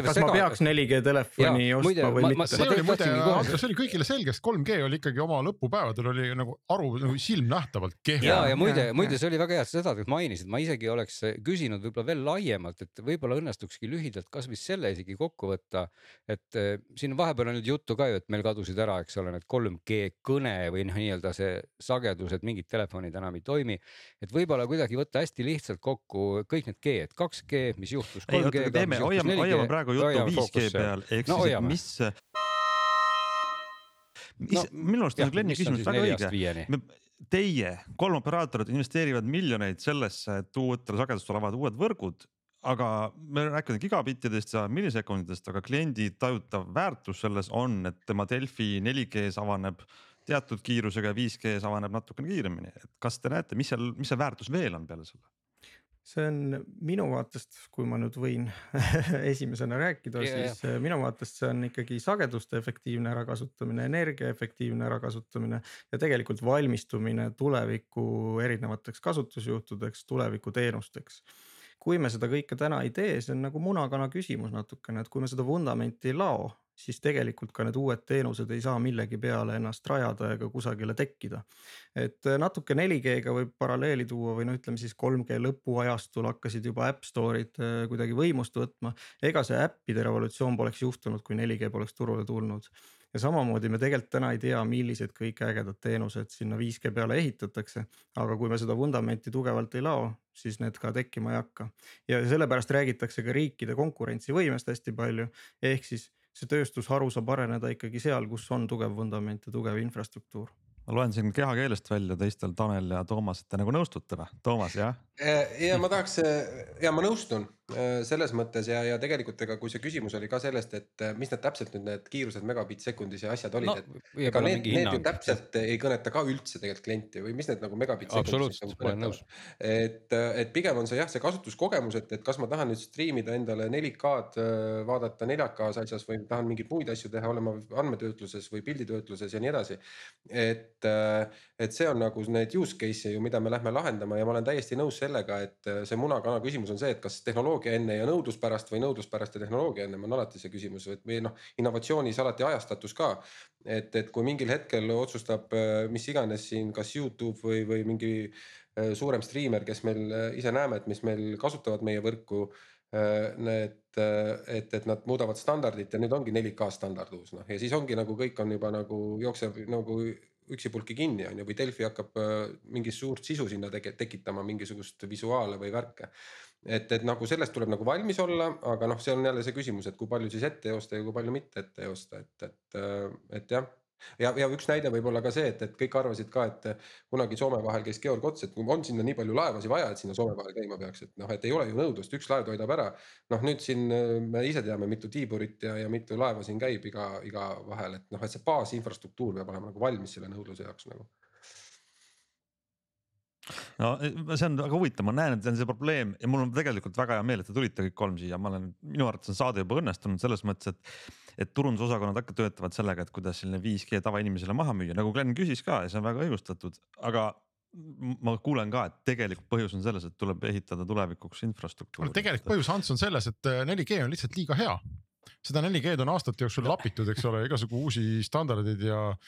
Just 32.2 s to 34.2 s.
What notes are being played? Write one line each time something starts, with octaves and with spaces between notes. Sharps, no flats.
D#5 C6 E6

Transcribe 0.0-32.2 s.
kas ma peaks 4G telefoni ja, ostma muide, või ma, mitte. see oli muide, see oli kõigile selge, sest 3G oli ikkagi oma lõpupäevadel oli nagu aru nagu silmnähtavalt kehv. ja, ja muide, muide, see oli väga hea, et sa seda mainisid, ma isegi oleks küsinud võib-olla veel laiemalt, et võib-olla õnnestukski lühidalt kasvõi selle isegi kokku võtta et äh, siin vahepeal on nüüd juttu ka ju, et meil kadusid ära, eks ole, need 3G kõne või noh, nii-öelda see sagedus, et mingid telefonid enam ei toimi. et võib-olla kuidagi võtta hästi lihtsalt kokku kõik need G-d, 2G, mis juhtus. teeme, hoiame, hoiame praegu juttu 5G peal, ehk no, siis, et mis,